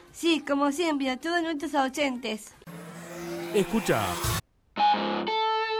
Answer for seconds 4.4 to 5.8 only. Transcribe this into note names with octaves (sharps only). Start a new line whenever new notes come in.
G2 G#5
G#2 F3
A4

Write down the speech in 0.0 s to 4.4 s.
Sí, como siempre, a todos nuestros oyentes. Escucha